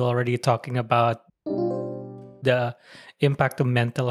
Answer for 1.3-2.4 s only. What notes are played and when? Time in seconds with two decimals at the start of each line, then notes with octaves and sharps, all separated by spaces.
1.46 B2 G3 D4 D#4 G4 D5
1.58 F4
1.70 C5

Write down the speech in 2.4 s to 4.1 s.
the impact of mental